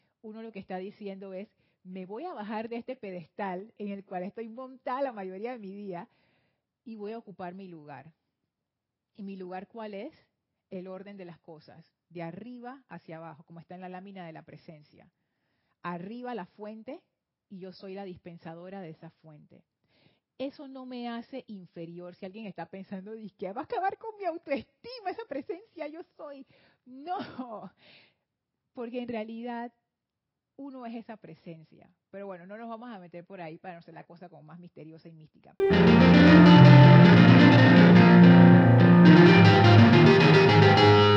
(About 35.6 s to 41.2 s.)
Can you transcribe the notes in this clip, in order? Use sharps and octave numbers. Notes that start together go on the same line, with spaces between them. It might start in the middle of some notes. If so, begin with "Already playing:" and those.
Already playing: G4
F2 G#3
A#3
F2 C4
D4
F3 D#4
D4
C3
D4
F3
G#3
A#2
A#3
C4
A#2 D4
D4
C4
F3
G#3
F3 A#3
A#2 C4
A#2
F3
D#3 D#4
F4
G4
G#2
G4
G#2 F4
A#3
D#3 F4
G4
D#3 G#4
G4
G#2 G#4
G4
G#2 G#4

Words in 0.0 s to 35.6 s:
uno lo que está diciendo es, me voy a bajar de este pedestal en el cual estoy montada la mayoría de mi día, y voy a ocupar mi lugar. ¿Y mi lugar cuál es? El orden de las cosas, de arriba hacia abajo, como está en la lámina de la presencia. Arriba la fuente y yo soy la dispensadora de esa fuente. Eso no me hace inferior. Si alguien está pensando, que va a acabar con mi autoestima, esa presencia yo soy. No, porque en realidad uno es esa presencia. Pero bueno, no nos vamos a meter por ahí para no ser la cosa como más misteriosa y mística.